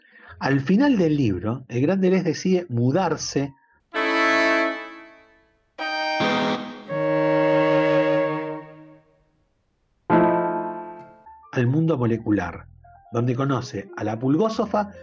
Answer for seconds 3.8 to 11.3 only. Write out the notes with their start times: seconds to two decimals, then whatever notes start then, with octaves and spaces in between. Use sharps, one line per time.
3.94 A3 C#4 D#4 E4
5.79 D#4 G5
6.21 G#3 B3
6.90 D#3 C#5
10.10 F3 A3 D#4 E4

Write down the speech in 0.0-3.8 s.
Al final del libro, el Grande les decide mudarse